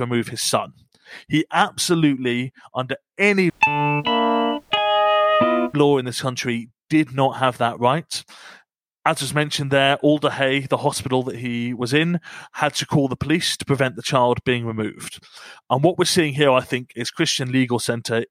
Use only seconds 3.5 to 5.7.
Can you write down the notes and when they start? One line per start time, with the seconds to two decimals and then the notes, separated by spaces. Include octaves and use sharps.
3.63 D3 A5
4.07 A#3 D4 E5 B5
4.73 G#4 D#5 G#5
5.41 B3 E4 F4